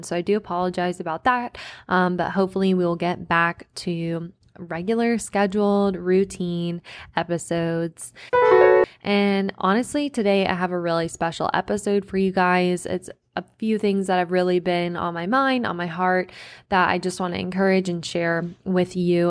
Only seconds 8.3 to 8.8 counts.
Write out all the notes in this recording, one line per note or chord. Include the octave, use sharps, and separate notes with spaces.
B4
A4
F#4
C#5